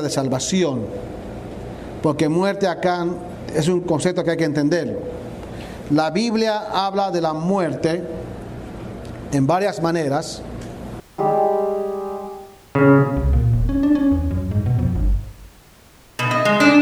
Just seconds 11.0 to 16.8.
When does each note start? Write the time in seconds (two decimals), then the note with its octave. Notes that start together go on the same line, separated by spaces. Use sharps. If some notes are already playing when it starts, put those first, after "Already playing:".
11.18 G3 G#3 G4
12.75 C#3
13.17 C2
13.33 A#2
13.53 E1
13.69 C#4
13.83 D4
13.95 C#4
14.12 E2
14.31 F#2
14.51 G#2
14.66 B2
14.79 F2
14.95 G1
16.19 B2
16.31 D#5
16.45 G#3
16.60 D4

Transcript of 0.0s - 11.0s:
de salvación, porque muerte acá es un concepto que hay que entenderlo. La Biblia habla de la muerte en varias maneras.